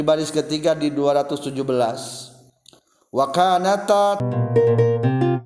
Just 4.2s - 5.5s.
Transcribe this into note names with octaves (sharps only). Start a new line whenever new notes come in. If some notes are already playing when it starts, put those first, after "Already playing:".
Already playing: B2 G3
A#2
A#4
A#2
A#4
C3
F4